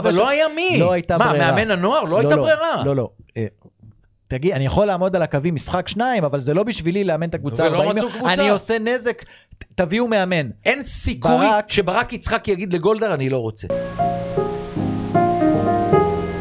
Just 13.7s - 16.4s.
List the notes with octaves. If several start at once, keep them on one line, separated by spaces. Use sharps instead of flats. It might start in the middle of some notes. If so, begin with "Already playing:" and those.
Already playing: A#1 C#5
A#2 F3 F5
A#1 G#4
G#2 F3 C4
A#1 F4
D#4
G#2 G3 A#3
F4
F1 G#4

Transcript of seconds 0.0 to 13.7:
אבל ש-" לא היה מי. לא הייתה מה, ברירה. מאמן הנוער? לא הייתה לא, ברירה. לא, לא. תגיד, אני יכול לעמוד על הקווים משחק שניים, אבל זה לא בשבילי לאמן את הקבוצה ולא 40 רצו יום. קבוצה. אני עושה נזק, תביאו מאמן. אין סיכוי ברק- שברק יצחק יגיד לגולדהר, אני לא רוצה.